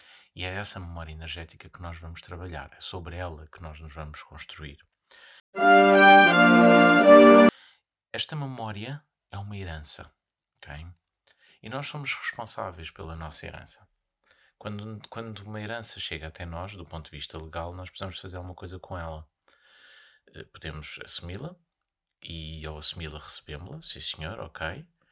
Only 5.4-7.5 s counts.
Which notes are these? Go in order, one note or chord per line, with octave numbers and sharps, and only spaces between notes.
G3 D4 F5
G5
F3 A#3 D4 F5
F5
G3 A#3 D4 D5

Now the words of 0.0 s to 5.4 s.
E é essa memória energética que nós vamos trabalhar, é sobre ela que nós nos vamos construir.